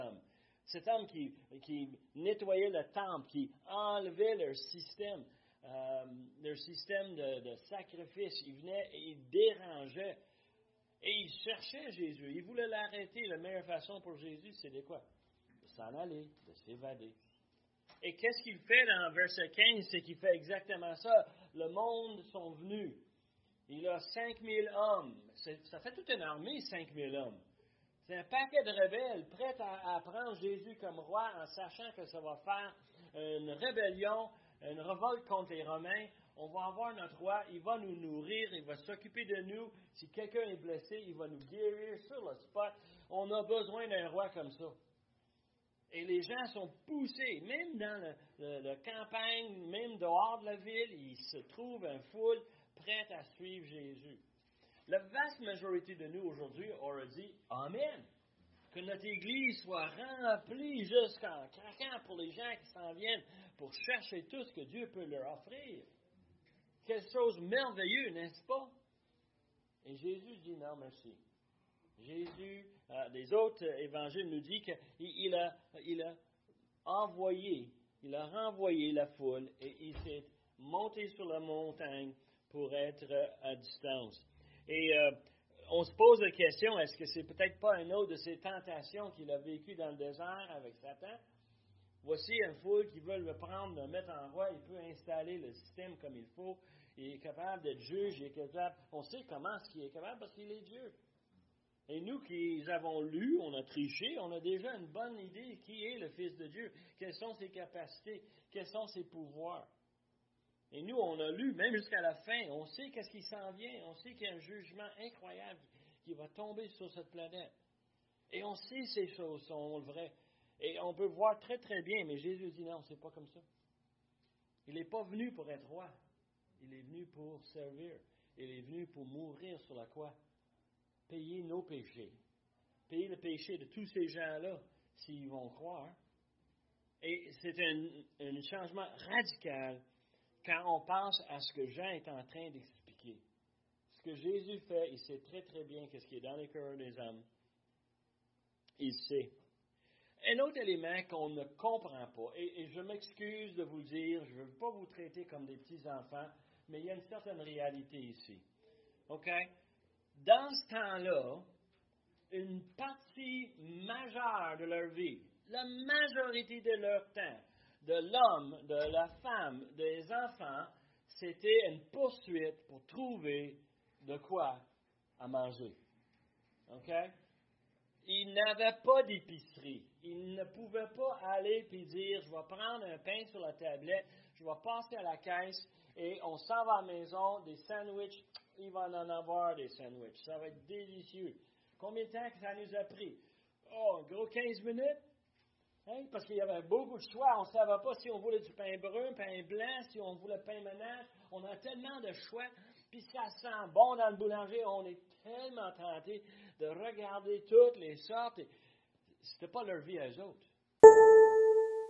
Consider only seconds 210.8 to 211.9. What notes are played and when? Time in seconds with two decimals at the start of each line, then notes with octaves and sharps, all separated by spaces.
210.83 A4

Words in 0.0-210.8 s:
homme. Cet homme qui, nettoyait le temple, qui enlevait leur système, euh, leur système de, de, sacrifice. Il venait et il dérangeait. Et il cherchait Jésus. Il voulait l'arrêter. La meilleure façon pour Jésus, c'était quoi? s'en aller, de s'évader. Et qu'est-ce qu'il fait dans verset 15? C'est qu'il fait exactement ça. Le monde sont venus. Il a 5000 hommes. Ça fait toute une armée, 5000 hommes. C'est un paquet de rebelles prêts à, prendre Jésus comme roi en sachant que ça va faire une rébellion, une révolte contre les Romains. On va avoir notre roi, il va nous nourrir, il va s'occuper de nous. Si quelqu'un est blessé, il va nous guérir sur le spot. On a besoin d'un roi comme ça. Et les gens sont poussés, même dans la campagne, même dehors de la ville, il se trouve un foule prête à suivre Jésus. La vaste majorité de nous aujourd'hui aurait dit Amen. Que notre Église soit remplie jusqu'en craquant pour les gens qui s'en viennent pour chercher tout ce que Dieu peut leur offrir. Quelque chose de merveilleux, n'est-ce pas? Et Jésus dit non, merci. Jésus, euh, des autres évangiles nous dit qu'il a, envoyé, il a renvoyé la foule et il s'est monté sur la montagne pour être à distance. Et euh, on se pose la question, est-ce que c'est peut-être pas une autre de ces tentations qu'il a vécues dans le désert avec Satan? Voici une foule qui veut le prendre, le mettre en roi, il peut installer le système comme il faut, il est capable d'être juge, il est capable, on sait comment ce qu'il est capable parce qu'il est Dieu. Et nous qui avons lu, on a triché, on a déjà une bonne idée qui est le Fils de Dieu, quelles sont ses capacités, quels sont ses pouvoirs? Et nous, on a lu, même jusqu'à la fin, on sait qu'est-ce qui s'en vient, on sait qu'il y a un jugement incroyable qui va tomber sur cette planète. Et on sait ces choses sont vraies. Et on peut voir très très bien, mais Jésus dit non, c'est pas comme ça. Il n'est pas venu pour être roi. Il est venu pour servir. Il est venu pour mourir sur la croix payer nos péchés, payer le péché de tous ces gens-là s'ils vont croire. Et c'est un, changement radical quand on pense à ce que Jean est en train d'expliquer. Ce que Jésus fait, il sait très très bien ce qui est dans les cœurs des hommes. Il sait. Un autre élément qu'on ne comprend pas, et, je m'excuse de vous dire, je ne veux pas vous traiter comme des petits-enfants, mais il y a une certaine réalité ici. OK? Dans ce temps-là, une partie majeure de leur vie, la majorité de leur temps, de l'homme, de la femme, des enfants, c'était une poursuite pour trouver de quoi à manger. OK? Ils n'avaient pas d'épicerie. Ils ne pouvaient pas aller et dire, je vais prendre un pain sur la tablette, je vais passer à la caisse et on s'en va à la maison, des sandwichs, il va en avoir des sandwichs. Ça va être délicieux. Combien de temps ça nous a pris? Oh, gros 15 minutes? Hein? Parce qu'il y avait beaucoup de choix. On ne savait pas si on voulait du pain brun, pain blanc, si on voulait pain ménage. On a tellement de choix. Puis ça sent bon dans le boulanger. On est tellement tenté de regarder toutes les sortes. Ce n'était pas leur vie à eux autres.